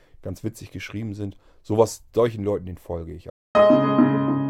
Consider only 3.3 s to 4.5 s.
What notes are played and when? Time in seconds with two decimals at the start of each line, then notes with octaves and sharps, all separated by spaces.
3.55 G#3 D#5
3.70 C#3
3.84 G#3
3.98 C#3
4.13 G#3
4.28 C#3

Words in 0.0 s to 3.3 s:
ganz witzig geschrieben sind. Sowas, solchen Leuten, den folge ich.